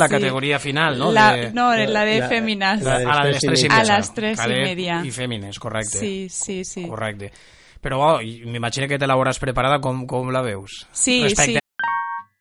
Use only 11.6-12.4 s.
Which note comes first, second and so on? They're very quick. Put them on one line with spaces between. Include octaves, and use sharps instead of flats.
G6 A#5 C#6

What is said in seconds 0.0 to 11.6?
La sí. categoria final, no? La- De- no, la de la- féminas. la de a la de les tres i A mitja. les tres i Cadet media. I fèmines, correcte. Sí, sí, sí. Correcte. Però oh, m'imagino que te l'hauràs preparada, com, com la veus? Sí, Respecte sí.